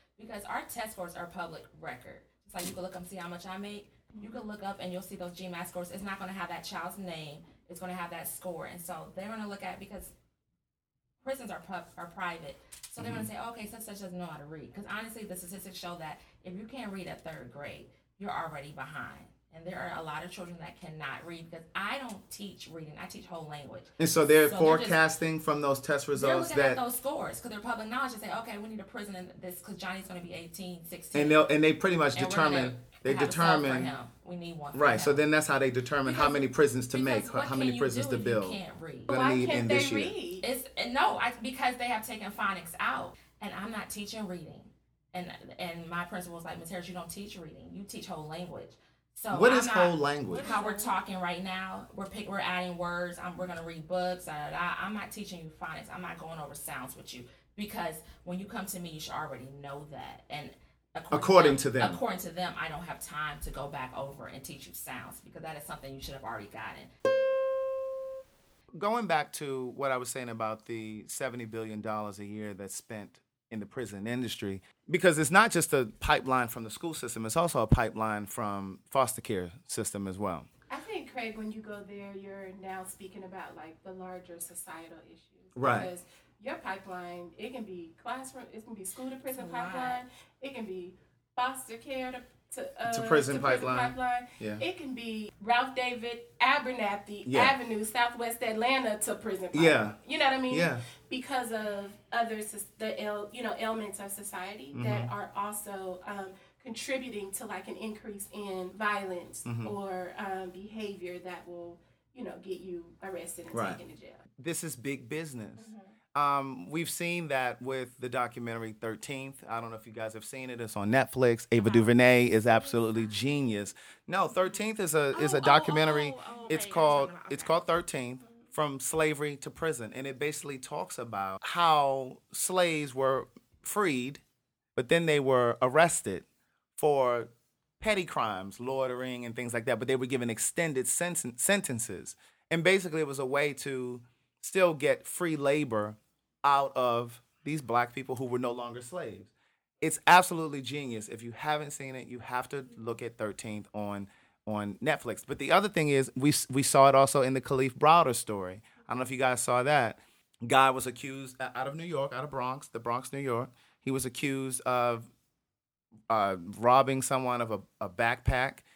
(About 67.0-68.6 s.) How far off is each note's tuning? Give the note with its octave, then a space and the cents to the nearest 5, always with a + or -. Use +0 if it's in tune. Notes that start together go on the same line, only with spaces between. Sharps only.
C5 +25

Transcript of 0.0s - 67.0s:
because our test scores are public record. It's like you can look up and see how much I make. You can look up and you'll see those GMAT scores. It's not going to have that child's name. It's going to have that score, and so they're going to look at because prisons are pub, are private, so they're going to say, okay, such such doesn't know how to read. Because honestly, the statistics show that if you can't read at third grade, you're already behind. And there are a lot of children that cannot read because I don't teach reading. I teach whole language. And so they're So they're just- forecasting from those test results that, those scores because they're public knowledge and say, okay, we need a prison in this because Johnny's going to be 18, 16. and they and they pretty much and determine gonna they have a for determine him. We need one. For right. him. So then that's how they determine how many prisons to make, how, what how can many prisons to build. You can't read. Gonna Why need in can't they this year. read? It's no, I, because they have taken phonics out, and I'm not teaching reading. And and my principal was like, Miss Harris, you don't teach reading. You teach whole language. So What I'm is not- whole language? How we're talking right now, we're pick, we're adding words. I'm, we're gonna read books. Da, da, da. I'm not teaching you phonics. I'm not going over sounds with you because when you come to me, you should already know that. And According to them. according to them, I don't have time to go back over and teach you sounds because that is something you should have already gotten.